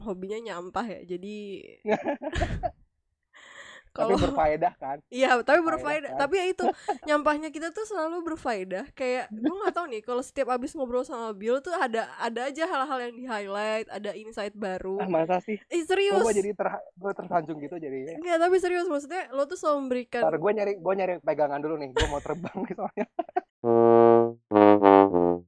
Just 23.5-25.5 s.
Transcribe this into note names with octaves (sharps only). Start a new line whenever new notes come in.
A#2
G#2
G2
F2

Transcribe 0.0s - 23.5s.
hobinya nyampah ya. Jadi Tapi kalau berfaedah kan? Iya, tapi Faedah berfaedah. kan? Tapi ya itu nyampahnya kita tuh selalu berfaedah. Kayak gue nggak tahu nih, kalau setiap abis ngobrol sama Bill tuh ada ada aja hal-hal yang di highlight, ada insight baru. Ah, masa sih? Eh serius? gue jadi ter, gue tersanjung gitu jadinya. Enggak, tapi serius maksudnya lo tuh selalu memberikan Ntar gue nyari gue nyari pegangan dulu nih. Gue mau terbang nih soalnya.